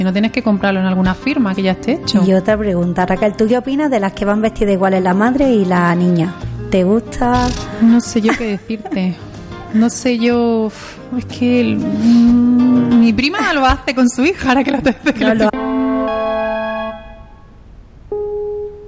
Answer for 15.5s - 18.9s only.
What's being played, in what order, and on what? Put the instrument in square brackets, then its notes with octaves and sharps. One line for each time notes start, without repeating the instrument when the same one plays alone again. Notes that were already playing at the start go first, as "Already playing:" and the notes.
[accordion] A3 [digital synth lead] C4
[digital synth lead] G#5
[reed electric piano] G#4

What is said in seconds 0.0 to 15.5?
no tienes que comprarlo en alguna firma que ya esté hecho. Y otra pregunta, Raquel, ¿tú qué opinas de las que van vestidas iguales la madre y la niña? ¿Te gusta? No sé yo qué decirte. No sé yo. Es que. el- mm, mi prima lo hace con su hija, ahora que lo, que No, lo